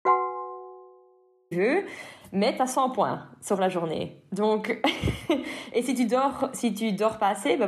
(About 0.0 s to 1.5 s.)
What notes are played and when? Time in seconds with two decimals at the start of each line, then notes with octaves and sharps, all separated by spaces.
0.05 F#4 B4 F#5 G#5 C6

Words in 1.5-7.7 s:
veux, mais tu as 100 points sur la journée. Donc et si tu dors si tu dors pas assez, ben